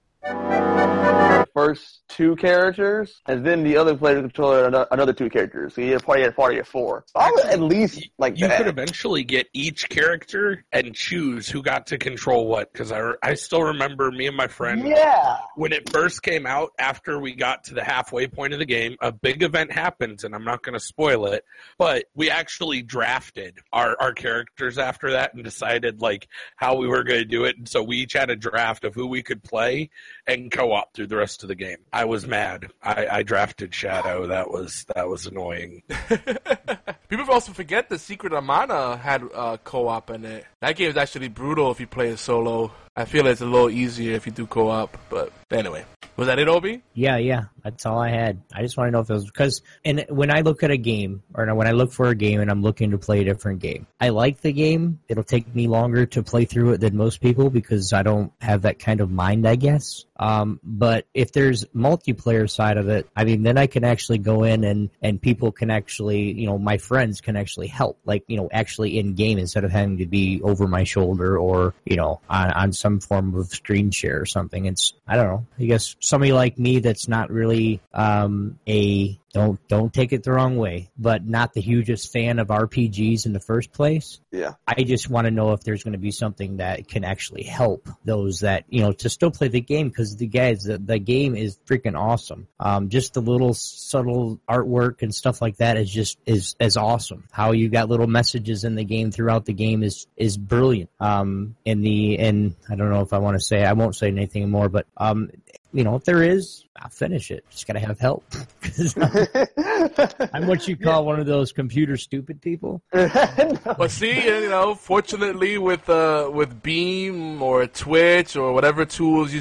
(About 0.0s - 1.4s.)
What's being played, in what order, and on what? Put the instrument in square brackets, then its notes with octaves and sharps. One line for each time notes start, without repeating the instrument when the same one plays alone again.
[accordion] F#2 E3 G3 B3 D5 F#5
E5 G5
D5 F#5
B4 D5
D5
C#5 E5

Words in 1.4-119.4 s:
first two characters, and then the other player controller another two characters. So you had probably had a party of four. So I would at least like You that. could eventually get each character and choose who got to control what. Because I, I still remember me and my friend yeah. when it first came out. After we got to the halfway point of the game, a big event happens, and I'm not going to spoil it. But we actually drafted our our characters after that and decided like how we were going to do it. And so we each had a draft of who we could play and co-op through the rest of the game. I was mad. I, I drafted Shadow. That was that was annoying. People also forget that Secret of Mana had uh, co-op in it. That game is actually brutal if you play it solo. I feel it's a little easier if you do co-op, but anyway. Was that it, Obi? Yeah, yeah, that's all I had. I just want to know if it was because, and when I look at a game, or when I look for a game and I'm looking to play a different game, I like the game. It'll take me longer to play through it than most people because I don't have that kind of mind, I guess. Um, but if there's multiplayer side of it, I mean, then I can actually go in and, and people can actually, you know, my friends can actually help, like, you know, actually in game instead of having to be over my shoulder or, you know, on, on some form of screen share or something. It's, I don't know, I guess somebody like me that's not really, um, a, don't, don't take it the wrong way, but not the hugest fan of RPGs in the first place. Yeah. I just want to know if there's going to be something that can actually help those that, you know, to still play the game because the guys, the, the game is freaking awesome. Um, just the little subtle artwork and stuff like that is just, is, is awesome. How you got little messages in the game throughout the game is, is brilliant. Um, in the, and I don't know if I want to say, I won't say anything more, but, um, you know, if there is, I'll finish it. Just gotta have help. I'm what you call one of those computer stupid people. But see, you know, fortunately with uh, with Beam or Twitch or whatever tools you